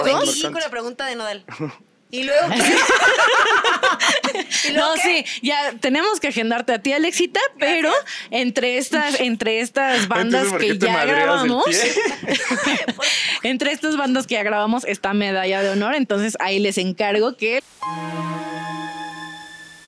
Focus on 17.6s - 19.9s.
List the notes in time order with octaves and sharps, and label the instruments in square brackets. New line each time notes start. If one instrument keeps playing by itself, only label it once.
[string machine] E3 D#4 [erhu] G#5 [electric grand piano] C6
[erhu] G#5 [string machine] A6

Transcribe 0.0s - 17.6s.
Mercadante. con la pregunta de Nodal. Y luego. ¿Y luego No, qué? sí, ya tenemos que agendarte a ti, Alexita, pero entre estas, entre estas bandas Entonces, ¿por que ya grabamos, entre estas bandas que ya grabamos está Medalla de Honor, entonces ahí les encargo que